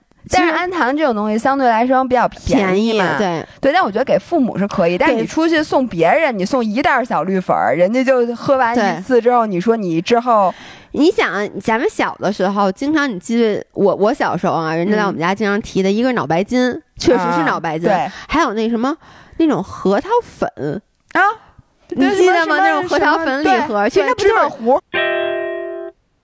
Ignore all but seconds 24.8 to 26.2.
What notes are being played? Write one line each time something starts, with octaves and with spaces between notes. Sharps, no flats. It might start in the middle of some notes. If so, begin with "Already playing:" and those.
F4 G4 C#5 D#5 E5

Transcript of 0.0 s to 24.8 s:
但是氨糖这种东西相对来说比较便宜嘛，对，对，但我觉得给父母是可以，但是你出去送别人，你送一袋小绿粉儿，人家就喝完对一次之后，你说你之后你想，咱们小的时候，经常你记得我我小时候啊，人家在我们家经常提的一个是脑白金，确实是脑白金，嗯啊还有那什么那种核桃粉，啊，你对记得吗？那种核桃粉礼盒，其实那不就是芝麻糊？